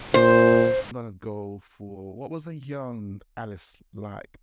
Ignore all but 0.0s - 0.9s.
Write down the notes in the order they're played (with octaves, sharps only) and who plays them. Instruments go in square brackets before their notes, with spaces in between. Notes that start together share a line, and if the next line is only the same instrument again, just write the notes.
[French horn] A#2 [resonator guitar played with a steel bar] C5